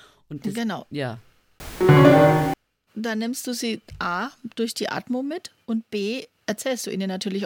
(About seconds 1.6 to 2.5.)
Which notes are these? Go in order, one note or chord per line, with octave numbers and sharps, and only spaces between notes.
F#3
D3
C#4
D4
D#3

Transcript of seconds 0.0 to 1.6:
Und das, Genau. Ja,